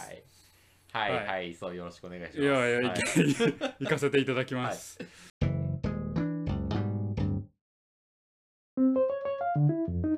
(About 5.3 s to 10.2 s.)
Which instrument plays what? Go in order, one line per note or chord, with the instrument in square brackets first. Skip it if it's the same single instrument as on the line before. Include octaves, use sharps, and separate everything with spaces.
[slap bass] F#1 E3
D#1 G#3
E3 C4 D4
F#1 C#2
G#2 B2 G3
D1 G2
[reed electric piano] C4
C5
C#5
C#5
F5
D3
E4
F2
D#4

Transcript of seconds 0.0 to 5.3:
はい。はいはいはい、そうよろしくお願いします。いやいや、い。はいけ行かせていただきます。